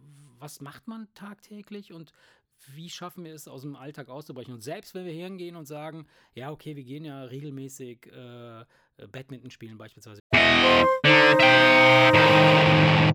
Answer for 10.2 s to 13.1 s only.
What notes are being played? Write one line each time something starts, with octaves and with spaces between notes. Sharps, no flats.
E2 D#5 E5
C5 C6
D3 D#4 C5
E5 G5
A2 D#3